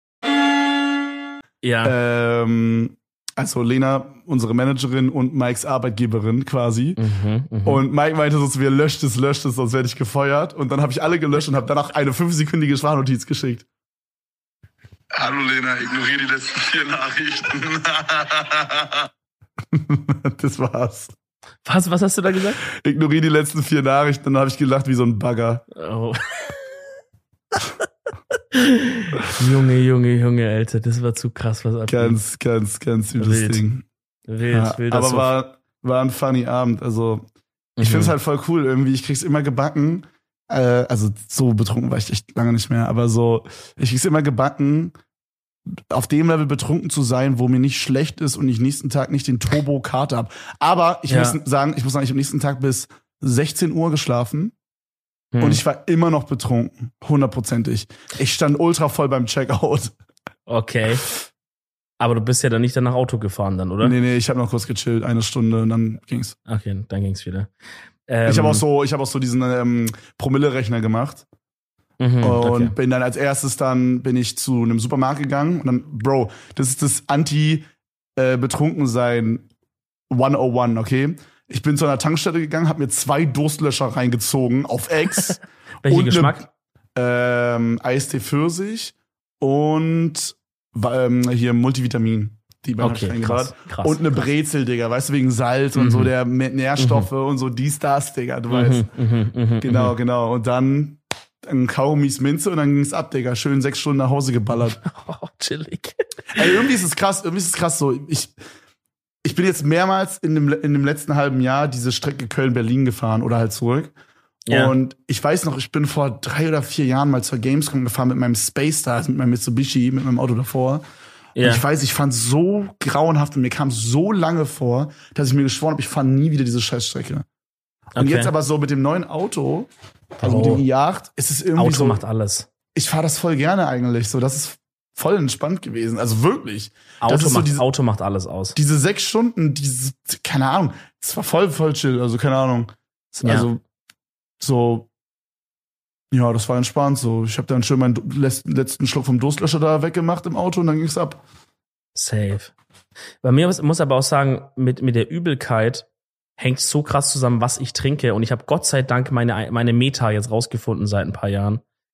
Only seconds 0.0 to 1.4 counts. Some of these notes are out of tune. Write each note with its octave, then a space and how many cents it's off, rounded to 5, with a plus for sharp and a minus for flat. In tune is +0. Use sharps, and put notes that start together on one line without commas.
C#4 +40 F5 +0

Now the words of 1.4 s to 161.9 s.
Ja. Ähm, also Lena, unsere Managerin und Mikes Arbeitgeberin quasi. mhm, mhm. Und Mike meinte so zu mir, löscht es, löscht es, sonst werde ich gefeuert. Und dann habe ich alle gelöscht und habe danach eine fünfsekündige Sprachnotiz geschickt. Hallo Lena, ignoriere die letzten vier Nachrichten. das war's. was, was hast du da gesagt? Ignoriere die letzten vier Nachrichten, dann habe ich gelacht wie so ein Bagger. Oh. Junge, Junge, Junge, Alter, das war zu krass, was abgeht. Ganz, ganz, ganz übles Wild. Ding. Wild, Ja, wild, aber so- war, war ein funny Abend. Also ich Mhm. finde es halt voll cool irgendwie. Ich krieg's immer gebacken. Äh, also so betrunken war ich echt lange nicht mehr, aber so, ich krieg's immer gebacken, auf dem Level betrunken zu sein, wo mir nicht schlecht ist und ich nächsten Tag nicht den Turbo-Kater hab. Aber ich Ja. muss sagen, ich muss sagen, ich habe nächsten Tag bis 16 Uhr geschlafen. Hm. Und ich war immer noch betrunken. Hundertprozentig. Ich stand ultra voll beim Checkout. Okay. Aber du bist ja dann nicht danach Auto gefahren dann, oder? Nee, nee, ich habe noch kurz gechillt, eine Stunde und dann ging's. Okay, dann ging's wieder. Ähm, ich habe auch so, ich habe auch so diesen ähm, Promille-Rechner gemacht mhm, und okay. bin dann als erstes dann bin ich zu einem Supermarkt gegangen und dann, Bro, das ist das Anti äh, betrunkensein 101, okay? Ich bin zu einer Tankstelle gegangen, habe mir zwei Durstlöscher reingezogen auf Ex, Welcher und ne- Geschmack? ähm, Eistee Pfirsich und ähm, hier Multivitamin. Die ich Okay, krass, krass. Und eine Brezel, Digga, weißt du, wegen Salz und so, Mhm. der mit Nährstoffe und so, dies, das, Digga, du weißt. Mhm, mhm, mhm, Genau, mhm. genau. Und dann ein Kaugummis Minze und dann ging's ab, Digga. Schön sechs Stunden nach Hause geballert. Oh, chillig. Ey, irgendwie ist es krass, irgendwie ist es krass so. Ich, ich bin jetzt mehrmals in dem, in dem letzten halben Jahr diese Strecke Köln-Berlin gefahren oder halt zurück. Ja. Und ich weiß noch, ich bin vor drei oder vier Jahren mal zur Gamescom gefahren mit meinem Space Star, also mit meinem Mitsubishi, mit meinem Auto davor. Ja. Und ich weiß, ich fand so grauenhaft und mir kam so lange vor, dass ich mir geschworen habe, ich fahre nie wieder diese Scheißstrecke. Und Okay. jetzt aber so mit dem neuen Auto, also mit Oh. dem i8, ist es irgendwie Auto so, macht alles. ich fahre das voll gerne eigentlich. So, das ist voll entspannt gewesen. Also wirklich. Auto, ist so macht, diese- Auto macht alles aus. Diese sechs Stunden, diese, keine Ahnung, es war voll, voll chill. Also keine Ahnung. Ja. Also so, ja, das war entspannt. So, ich habe dann schön meinen letzten, letzten Schluck vom Durstlöscher da weggemacht im Auto und dann ging's ab. Safe. Bei mir muss, muss aber auch sagen, mit, mit der Übelkeit hängt so krass zusammen, was ich trinke. Und ich habe Gott sei Dank meine, meine Meta jetzt rausgefunden seit ein paar Jahren.